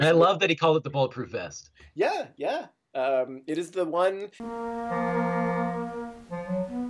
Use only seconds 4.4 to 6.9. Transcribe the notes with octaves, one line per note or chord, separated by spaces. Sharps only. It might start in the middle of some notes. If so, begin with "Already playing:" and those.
Already playing: A#3
F3
F3
F#3
B3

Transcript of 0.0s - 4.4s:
and I love that he called it the bulletproof vest. Yeah, yeah. Um, it is the one.